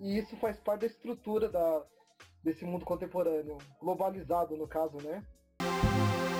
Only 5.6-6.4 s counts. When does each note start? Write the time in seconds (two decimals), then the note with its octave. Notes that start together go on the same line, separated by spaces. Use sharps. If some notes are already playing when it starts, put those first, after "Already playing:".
Already playing: F3 C4 G4 C5
5.83 G#2